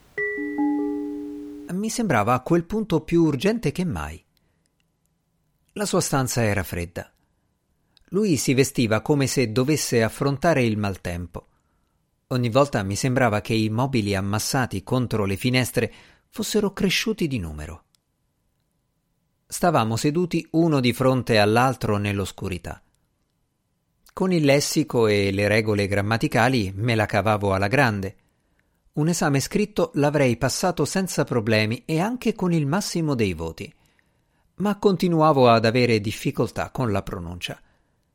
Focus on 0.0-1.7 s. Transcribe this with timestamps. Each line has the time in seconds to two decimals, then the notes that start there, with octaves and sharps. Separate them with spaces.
0.18 G#4 B6
0.37 D4
0.58 D4
0.79 G#4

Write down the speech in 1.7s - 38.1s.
mi sembrava a quel punto più urgente che mai. La sua stanza era fredda. Lui si vestiva come se dovesse affrontare il maltempo. Ogni volta mi sembrava che i mobili ammassati contro le finestre fossero cresciuti di numero. Stavamo seduti uno di fronte all'altro nell'oscurità. Con il lessico e le regole grammaticali me la cavavo alla grande. Un esame scritto l'avrei passato senza problemi e anche con il massimo dei voti. Ma continuavo ad avere difficoltà con la pronuncia.